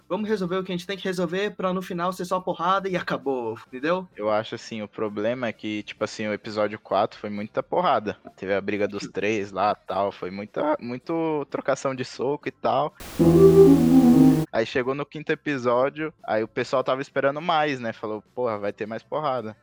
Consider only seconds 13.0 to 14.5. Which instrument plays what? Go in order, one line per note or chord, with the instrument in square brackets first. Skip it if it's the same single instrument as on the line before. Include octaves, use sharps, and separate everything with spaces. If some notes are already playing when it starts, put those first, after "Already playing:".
[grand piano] E2 E3 [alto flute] F4
[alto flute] G4
G4
C#4
B3
C4
B3
[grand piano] D#3 [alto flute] C4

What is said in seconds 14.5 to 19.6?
Aí chegou no quinto episódio, aí o pessoal tava esperando mais, né? Falou, porra, vai ter mais porrada.